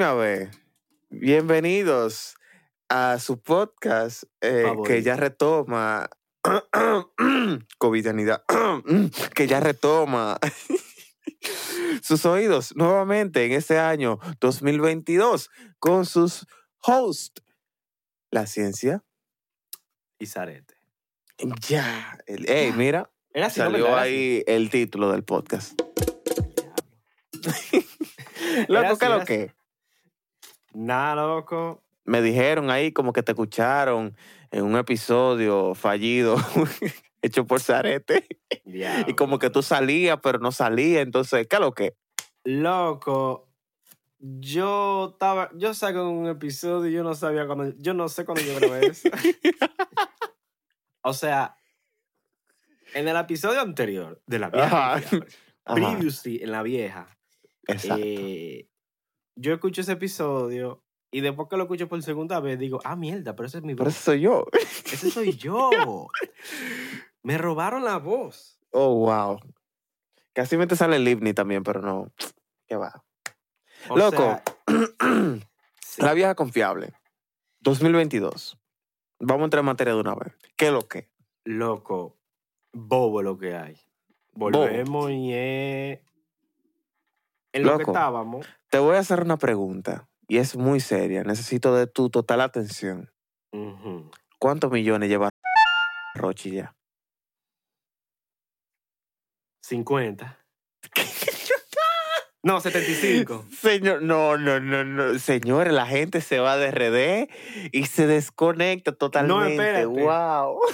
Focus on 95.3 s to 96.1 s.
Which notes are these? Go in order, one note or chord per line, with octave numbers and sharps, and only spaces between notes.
F#5
A5
F6